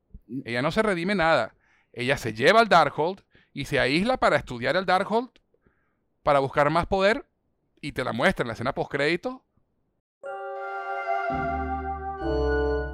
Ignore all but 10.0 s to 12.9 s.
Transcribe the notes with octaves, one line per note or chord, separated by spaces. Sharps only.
G4 C#5 F6
F5
D2 D#3 C4
C2 D3 E4 D#5 F#6